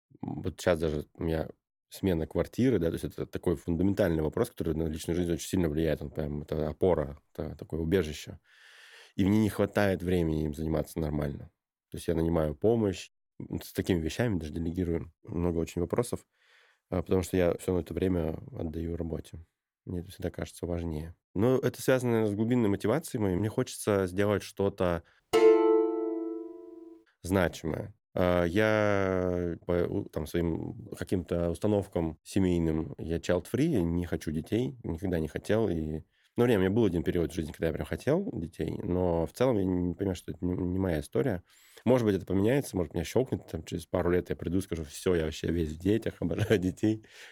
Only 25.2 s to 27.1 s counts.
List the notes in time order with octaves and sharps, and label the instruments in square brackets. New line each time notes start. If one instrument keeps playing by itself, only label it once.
[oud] E4 F4 A4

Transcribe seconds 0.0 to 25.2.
Вот сейчас даже у меня смена квартиры, да, то есть это такой фундаментальный вопрос, который на личную жизнь очень сильно влияет. Он прям, это опора, это такое убежище. И мне не хватает времени им заниматься нормально. То есть я нанимаю помощь, с такими вещами даже делегирую много очень вопросов, а, потому что я все это время отдаю работе. Мне это всегда кажется важнее. Но это связано с глубинной мотивацией моей. Мне хочется сделать что-то